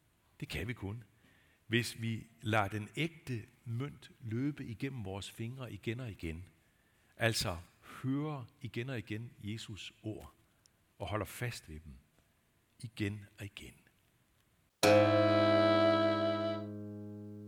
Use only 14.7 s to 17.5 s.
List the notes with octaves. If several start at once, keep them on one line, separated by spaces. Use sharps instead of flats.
G#2 E4